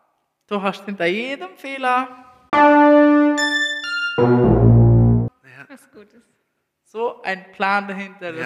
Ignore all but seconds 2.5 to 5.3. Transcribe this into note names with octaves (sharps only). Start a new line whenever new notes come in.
D4
A6
F6
B2
A#1